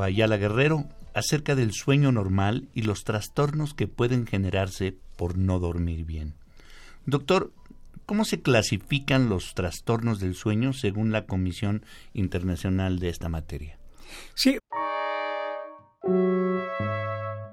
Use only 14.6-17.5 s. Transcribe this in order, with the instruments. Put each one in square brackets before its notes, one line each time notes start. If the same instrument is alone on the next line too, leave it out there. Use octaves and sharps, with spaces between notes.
[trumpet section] D#4 G#4 D5 [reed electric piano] A#5 C#6
[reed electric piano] F#3 F#4 G4 [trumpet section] C#5 E5
[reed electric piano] G#2